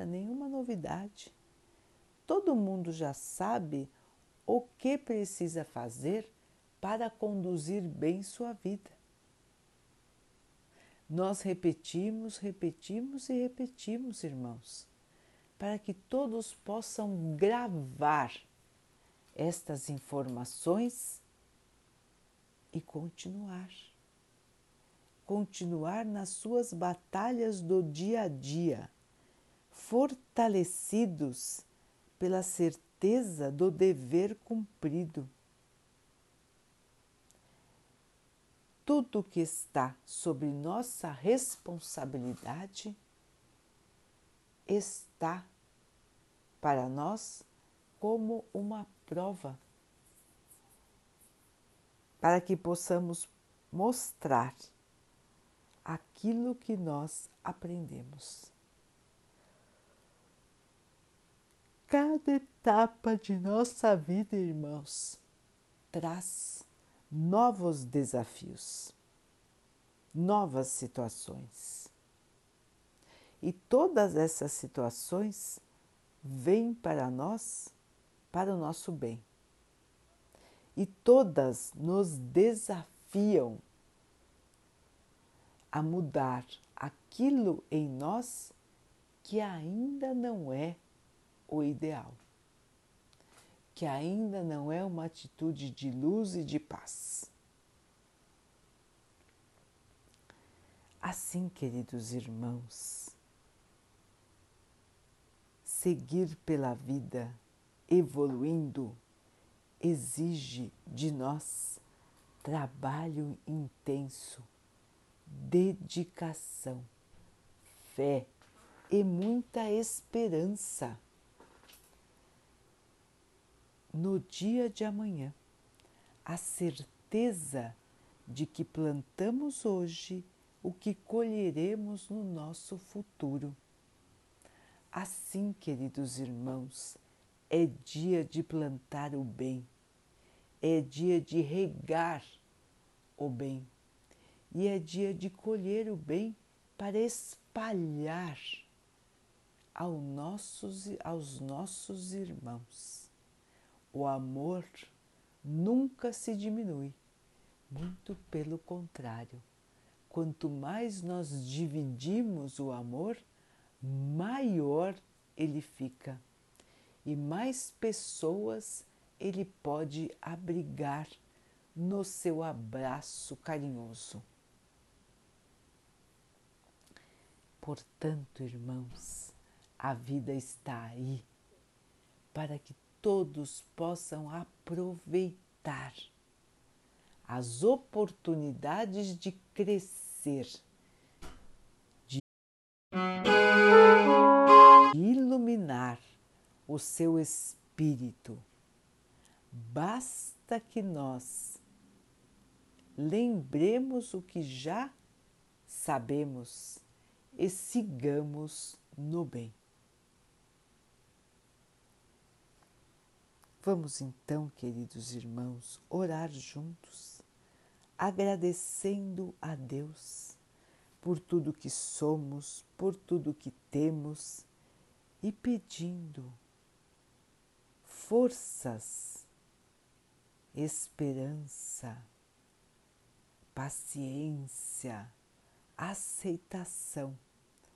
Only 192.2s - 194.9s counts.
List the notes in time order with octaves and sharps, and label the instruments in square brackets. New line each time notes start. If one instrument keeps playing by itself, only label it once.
[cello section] F#3
[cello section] G#3 G#4 [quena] B4
[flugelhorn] A4
[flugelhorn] C#4 [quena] B5
[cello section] G#4 [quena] C6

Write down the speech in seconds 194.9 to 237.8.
iluminar o seu espírito. Basta que nós lembremos o que já sabemos e sigamos no bem. Vamos então, queridos irmãos, orar juntos, agradecendo a Deus por tudo que somos, por tudo que temos e pedindo forças, esperança, paciência, aceitação